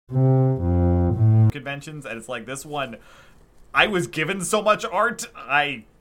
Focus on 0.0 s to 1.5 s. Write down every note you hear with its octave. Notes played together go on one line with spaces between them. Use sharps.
C3
F2
A2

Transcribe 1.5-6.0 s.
conventions, and it's like this one. I was given so much art I